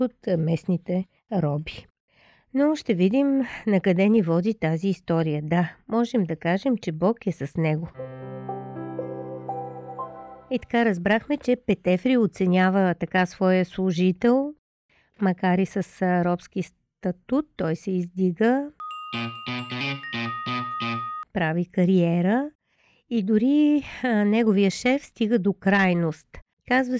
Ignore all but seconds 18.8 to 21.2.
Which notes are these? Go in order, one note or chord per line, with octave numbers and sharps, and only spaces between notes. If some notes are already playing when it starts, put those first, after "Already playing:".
Already playing: D#6
F7
A#2 F7
F7
B2
F7
B2
C#3 F7
A#6
A#2
D#6
B2 D#6
D#6
A#2
D#6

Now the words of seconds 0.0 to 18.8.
от местните роби. Но ще видим на къде ни води тази история. Да, можем да кажем, че Бог е с него. И така разбрахме, че Петефри оценява така своя служител, макар и с робски статут, той се издига,